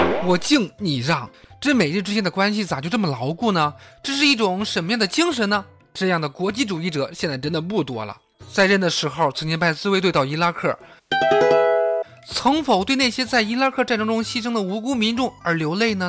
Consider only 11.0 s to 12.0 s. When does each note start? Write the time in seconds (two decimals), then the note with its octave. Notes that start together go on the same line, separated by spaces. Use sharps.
11.12 G5
11.21 E5
11.31 G#4
11.41 B4
11.51 E5